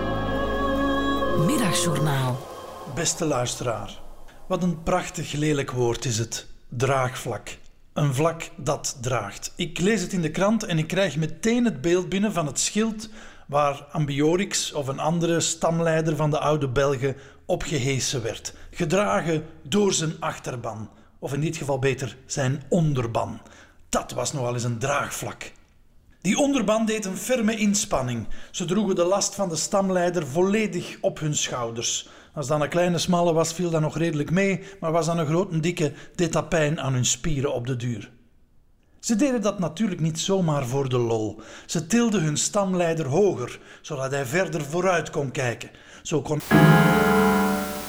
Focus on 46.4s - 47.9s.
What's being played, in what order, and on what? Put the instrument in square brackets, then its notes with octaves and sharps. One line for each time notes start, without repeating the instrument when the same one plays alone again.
[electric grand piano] D2 G#3 [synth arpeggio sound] D#3 G#6 [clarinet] F3 [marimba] D4 F#4
[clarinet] G3 [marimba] A4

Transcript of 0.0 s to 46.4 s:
Middagjournaal. Beste luisteraar, wat een prachtig lelijk woord is het. Draagvlak. Een vlak dat draagt. Ik lees het in de krant en ik krijg meteen het beeld binnen van het schild waar Ambiorix of een andere stamleider van de oude Belgen opgehesen werd, gedragen door zijn achterban, of in dit geval beter zijn onderban. Dat was nogal eens een draagvlak. Die onderban deed een ferme inspanning. Ze droegen de last van de stamleider volledig op hun schouders. Als dan een kleine smalle was, viel dat nog redelijk mee, maar was dan een grote dikke, deed dat pijn aan hun spieren op de duur. Ze deden dat natuurlijk niet zomaar voor de lol. Ze tilden hun stamleider hoger, zodat hij verder vooruit kon kijken. Zo kon